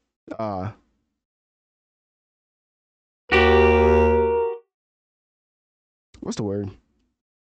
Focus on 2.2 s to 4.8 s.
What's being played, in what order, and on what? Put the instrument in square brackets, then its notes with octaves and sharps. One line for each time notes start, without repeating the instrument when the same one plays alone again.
[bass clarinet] D#2 [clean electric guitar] F#4 G4 [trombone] A#4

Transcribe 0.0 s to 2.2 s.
uh,